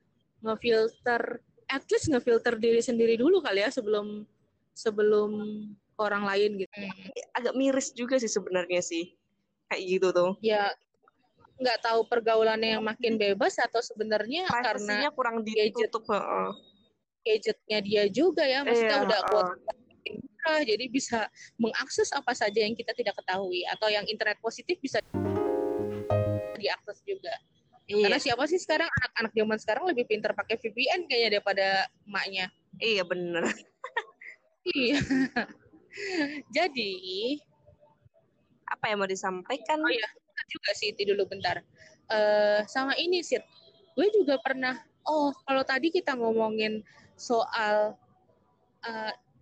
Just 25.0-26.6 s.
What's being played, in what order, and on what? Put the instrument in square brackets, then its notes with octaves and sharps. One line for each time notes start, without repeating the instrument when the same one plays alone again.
[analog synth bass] G2 [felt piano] D4 F4
[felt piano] D#4 G4
F4 G#4
G#4 C5
[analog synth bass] G#2
[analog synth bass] G#2 [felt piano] C5 D#5
[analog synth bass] G#2